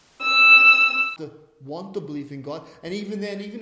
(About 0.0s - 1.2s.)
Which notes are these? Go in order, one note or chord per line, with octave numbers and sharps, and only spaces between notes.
E6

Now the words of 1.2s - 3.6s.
to want to believe in God, and even then, even